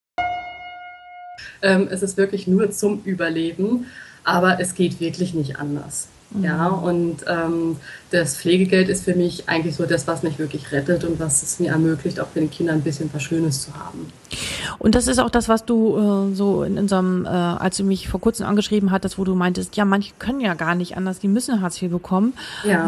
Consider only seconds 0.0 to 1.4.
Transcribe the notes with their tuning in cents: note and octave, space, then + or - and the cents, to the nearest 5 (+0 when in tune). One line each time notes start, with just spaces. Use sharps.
F5 +35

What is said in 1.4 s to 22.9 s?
Ähm, es ist wirklich nur zum Überleben. Aber es geht wirklich nicht anders. Ja, mhm. und ähm, das Pflegegeld ist für mich eigentlich so das, was mich wirklich rettet und was es mir ermöglicht, auch für den Kindern ein bisschen was Schönes zu haben. Und das ist auch das, was du äh, so in unserem, äh, als du mich vor kurzem angeschrieben hattest, wo du meintest, ja, manche können ja gar nicht anders, die müssen Hartz IV bekommen, ja.